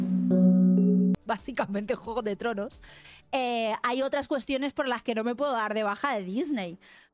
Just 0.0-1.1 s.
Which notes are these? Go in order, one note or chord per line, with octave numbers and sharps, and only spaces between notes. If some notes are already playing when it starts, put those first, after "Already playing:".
Already playing: F#3 B3
F#3
G#4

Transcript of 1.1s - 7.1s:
Básicamente Juego de Tronos. Eh, hay otras cuestiones por las que no me puedo dar de baja de Disney.